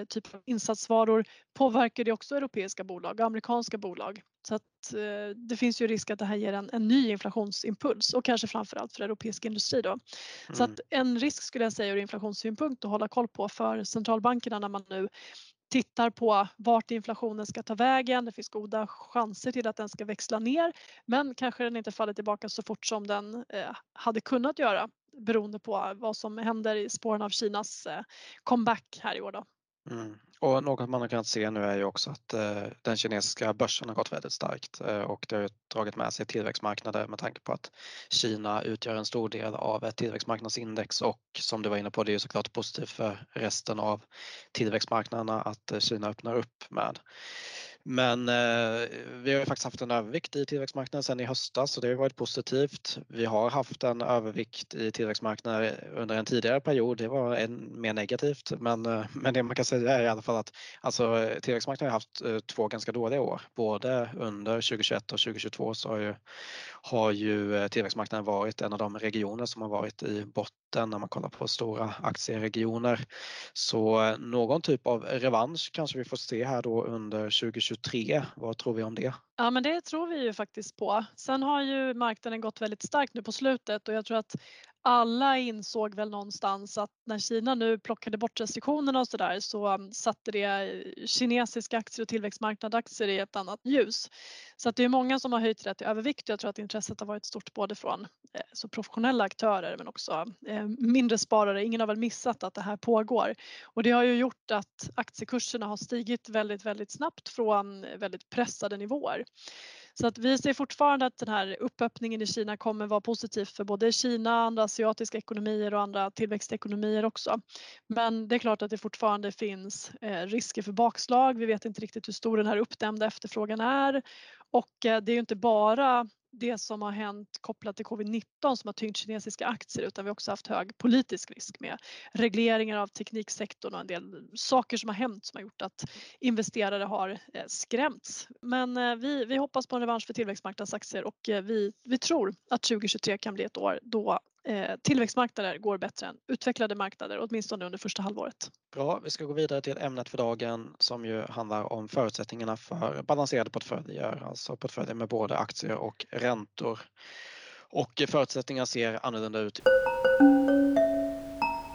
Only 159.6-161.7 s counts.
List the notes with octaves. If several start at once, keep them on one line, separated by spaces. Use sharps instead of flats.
C5
A#5
C5
C#4
C#5
E5
A#5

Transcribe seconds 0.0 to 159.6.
typer av insatsvaror påverkar det också europeiska bolag och amerikanska bolag. Så att eh, det finns ju risk att det här ger en, en ny inflationsimpuls och kanske framförallt för europeisk industri då. Mm. Så att en risk skulle jag säga ur inflationssynpunkt att hålla koll på för centralbankerna när man nu tittar på vart inflationen ska ta vägen. Det finns goda chanser till att den ska växla ner men kanske den inte faller tillbaka så fort som den eh, hade kunnat göra beroende på vad som händer i spåren av Kinas eh, comeback här i år. Då. Mm. Och något man har kunnat se nu är ju också att eh, den kinesiska börsen har gått väldigt starkt eh, och det har dragit med sig tillväxtmarknader med tanke på att Kina utgör en stor del av ett tillväxtmarknadsindex och som du var inne på, det är ju såklart positivt för resten av tillväxtmarknaderna att eh, Kina öppnar upp med. Men eh, vi har ju faktiskt haft en övervikt i tillväxtmarknaden sedan i höstas och det har varit positivt. Vi har haft en övervikt i tillväxtmarknader under en tidigare period. Det var en, mer negativt men, eh, men det man kan säga är i alla fall att alltså, tillväxtmarknaden har haft eh, två ganska dåliga år. Både under 2021 och 2022 så har ju, har ju eh, tillväxtmarknaden varit en av de regioner som har varit i botten botten när man kollar på stora aktieregioner. Så eh, någon typ av revansch kanske vi får se här då under 2023. Vad tror vi om det? Ja men det tror vi ju faktiskt på. Sen har ju marknaden gått väldigt starkt nu på slutet och jag tror att alla insåg väl någonstans att när Kina nu plockade bort restriktionerna och sådär så um, satte det kinesiska aktier och tillväxtmarknadsaktier i ett annat ljus. Så att det är många som har höjt det till övervikt jag tror att intresset har varit stort både från eh, så professionella aktörer men också eh, mindre sparare. Ingen har väl missat att det här pågår och det har ju gjort att aktiekurserna har stigit väldigt, väldigt snabbt från väldigt pressade nivåer. Så att vi ser fortfarande att den här uppöppningen i Kina kommer vara positivt för både Kina, andra asiatiska ekonomier och andra tillväxtekonomier också. Men det är klart att det fortfarande finns eh, risker för bakslag. Vi vet inte riktigt hur stor den här uppdämda efterfrågan är och eh, det är ju inte bara det som har hänt kopplat till covid-19 som har tyngt kinesiska aktier utan vi har också haft hög politisk risk med regleringar av tekniksektorn och en del saker som har hänt som har gjort att investerare har eh, skrämts. Men vi, vi hoppas på en revansch för tillväxtmarknadsaktier och vi, vi tror att 2023 kan bli ett år då eh, tillväxtmarknader går bättre än utvecklade marknader, åtminstone under första halvåret. Bra, vi ska gå vidare till ämnet för dagen som ju handlar om förutsättningarna för balanserade portföljer, alltså portföljer med både aktier och räntor. Och förutsättningarna ser annorlunda ut